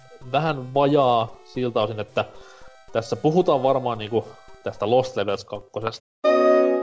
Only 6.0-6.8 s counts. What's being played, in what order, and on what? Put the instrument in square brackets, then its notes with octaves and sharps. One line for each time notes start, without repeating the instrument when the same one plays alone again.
[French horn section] B3 C#4 F#4 [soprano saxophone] D#5